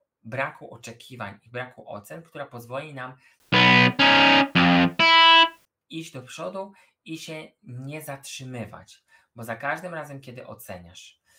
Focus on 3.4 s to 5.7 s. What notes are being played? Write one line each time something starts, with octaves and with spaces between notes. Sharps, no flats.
B1 B3
C#4 D#4
F2
E4